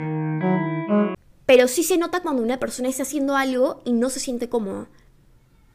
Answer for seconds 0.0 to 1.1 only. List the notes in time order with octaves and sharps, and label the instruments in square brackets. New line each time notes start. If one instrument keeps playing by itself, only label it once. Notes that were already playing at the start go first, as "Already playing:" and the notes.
Already playing: [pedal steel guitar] D#3 A#3
[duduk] F#3 [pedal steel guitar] E4
[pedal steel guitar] F#3 [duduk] G#3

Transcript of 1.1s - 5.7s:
pero sí se nota cuando una persona está haciendo algo y no se siente cómoda.